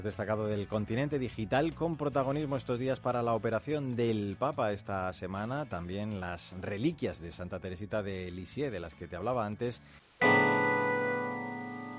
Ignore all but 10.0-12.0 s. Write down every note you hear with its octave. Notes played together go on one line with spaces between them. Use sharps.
A2 C#3 F3 B3 D4 B4 A#5 B6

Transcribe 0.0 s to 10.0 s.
destacado del continente digital, con protagonismo estos días para la operación del Papa esta semana, también las reliquias de Santa Teresita de Lisieux, de las que te hablaba antes,